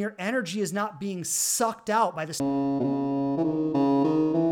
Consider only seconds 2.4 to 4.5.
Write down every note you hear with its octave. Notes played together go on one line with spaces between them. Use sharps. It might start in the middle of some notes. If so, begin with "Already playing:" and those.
Already playing: C#3
B2
C#3
E3
D#3
C#3
D#3
E3